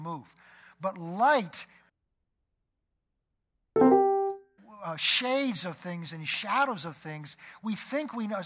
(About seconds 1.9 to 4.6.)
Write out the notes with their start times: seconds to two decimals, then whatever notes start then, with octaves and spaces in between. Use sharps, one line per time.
3.76 A4
3.81 C4
3.86 A#4
3.91 G4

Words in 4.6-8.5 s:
uh, shades of things and shadows of things, we think we know.